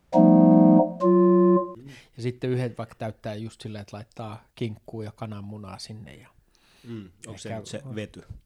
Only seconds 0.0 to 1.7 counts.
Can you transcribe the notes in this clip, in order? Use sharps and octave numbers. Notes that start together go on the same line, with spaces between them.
F3 G3 A3 B3 D#4
F#3 F4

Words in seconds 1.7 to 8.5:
Mm. Ja sitten yhdet vaikka täyttää just silleen, että laittaa kinkkuu ja kananmunaa sinne. Ja... Mm. Onko se nyt se vety?